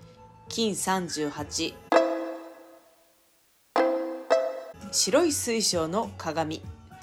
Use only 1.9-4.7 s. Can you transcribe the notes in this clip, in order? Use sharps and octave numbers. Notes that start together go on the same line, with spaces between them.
E4 C5 E5
C4 E4 C5
C5 E5